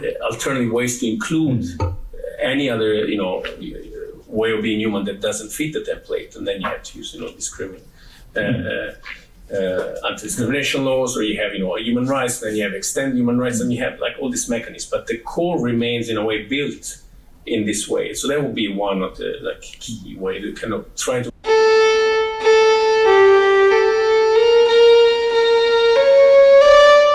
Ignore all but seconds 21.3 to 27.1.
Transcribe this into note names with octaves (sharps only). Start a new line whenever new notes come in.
A4
A4
G4
A4
A#4
A#4
A#4
C#5
D5